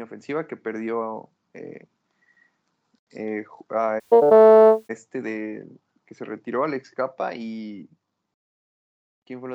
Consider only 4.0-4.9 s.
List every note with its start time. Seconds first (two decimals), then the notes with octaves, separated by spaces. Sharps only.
4.12 A#3
4.21 D3
4.31 A3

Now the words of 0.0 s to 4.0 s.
ofensiva que perdió eh, a